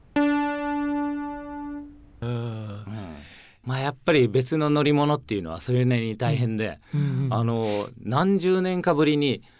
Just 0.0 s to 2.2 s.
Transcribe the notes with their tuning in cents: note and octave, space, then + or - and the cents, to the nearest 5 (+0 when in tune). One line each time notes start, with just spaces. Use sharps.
D4 -20